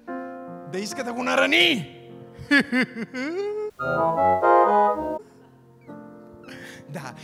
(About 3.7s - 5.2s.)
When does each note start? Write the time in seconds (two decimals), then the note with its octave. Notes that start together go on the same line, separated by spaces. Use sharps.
3.80 E2 C3 D#6 F6
3.96 E3 A3 E4
4.17 F#2 C#4 E5
4.42 F4 G#4 A#4 C5 D#5 F5
4.66 G#3 G#4 B4 D#5
4.95 D2 D#4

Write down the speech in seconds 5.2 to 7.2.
да.